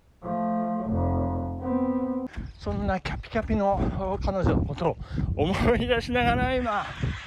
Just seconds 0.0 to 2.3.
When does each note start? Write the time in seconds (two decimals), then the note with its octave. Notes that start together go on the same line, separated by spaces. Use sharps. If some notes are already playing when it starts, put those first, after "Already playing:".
0.22 F3 A3
0.85 F1 F2
1.60 B3 C4